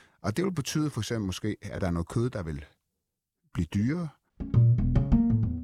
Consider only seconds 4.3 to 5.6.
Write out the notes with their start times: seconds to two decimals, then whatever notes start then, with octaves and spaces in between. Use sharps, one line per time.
4.40 C#4
4.54 A#2
4.78 E1
4.95 C#3
5.12 A#3
5.30 A2
5.43 E2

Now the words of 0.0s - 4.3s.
Og det vil betyde for eksempel måske, at der er noget kød, der vil blive dyrere,